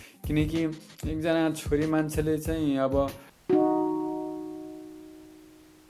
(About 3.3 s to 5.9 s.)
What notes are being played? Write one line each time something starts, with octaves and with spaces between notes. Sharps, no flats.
D#4 F#4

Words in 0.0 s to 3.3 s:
किनकि एकजना छोरी मान्छेले चाहिँ अब